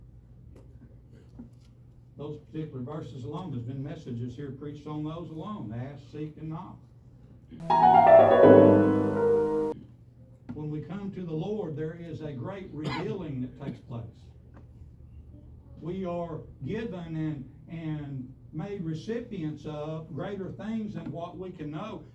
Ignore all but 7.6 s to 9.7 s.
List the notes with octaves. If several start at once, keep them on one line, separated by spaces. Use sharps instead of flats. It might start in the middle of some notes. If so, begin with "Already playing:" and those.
Already playing: E3
G#5 A#5
F#5 G#5
F5 G5
D5 E5
C#5 D#5
B4 C#5
G#2 D#3 G3 C4 A4 B4
A#4